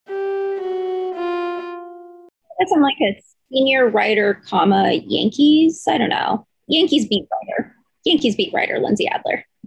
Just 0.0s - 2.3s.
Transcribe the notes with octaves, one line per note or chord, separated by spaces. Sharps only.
G4
F#4
F4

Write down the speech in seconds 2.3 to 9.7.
Guess I'm like a senior writer, comma Yankees. I don't know. Yankees beat writer. Yankees beat writer Lindsey Adler.